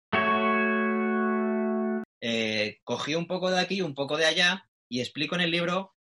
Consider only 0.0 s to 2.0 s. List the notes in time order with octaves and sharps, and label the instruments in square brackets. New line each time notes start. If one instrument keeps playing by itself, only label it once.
[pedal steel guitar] A3 F#4 C#5